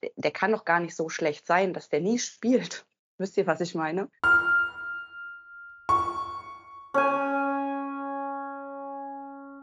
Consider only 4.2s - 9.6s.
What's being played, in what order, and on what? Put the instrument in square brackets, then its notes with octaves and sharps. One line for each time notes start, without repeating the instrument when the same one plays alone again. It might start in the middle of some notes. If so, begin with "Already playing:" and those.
[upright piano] F6
C#6
[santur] C#4 G#5